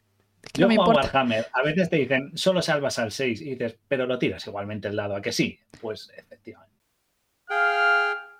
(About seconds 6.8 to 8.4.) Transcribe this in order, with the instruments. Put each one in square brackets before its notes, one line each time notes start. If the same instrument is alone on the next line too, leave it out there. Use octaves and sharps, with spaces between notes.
[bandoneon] G#4 G5 [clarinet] F5 [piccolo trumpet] F6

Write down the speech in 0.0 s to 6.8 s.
yo me importa. Warhammer, a veces te dicen, solo salvas al 6 y dices, pero lo tiras igualmente el lado, ¿a que sí? Pues efectivamente.